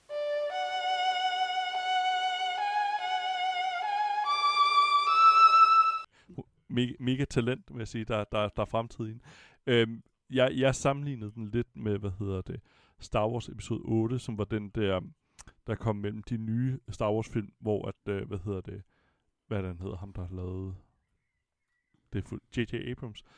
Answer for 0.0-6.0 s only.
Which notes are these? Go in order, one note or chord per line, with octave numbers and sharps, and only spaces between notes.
D5
F#5
F#5
G#5
F#5
G#5
D6
E6